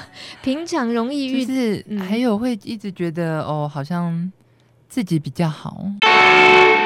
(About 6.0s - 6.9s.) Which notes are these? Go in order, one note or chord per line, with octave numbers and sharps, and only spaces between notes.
F#4 A4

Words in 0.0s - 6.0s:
平常容易遇，就是还有会一直觉得、嗯、哦，好像自己比较好，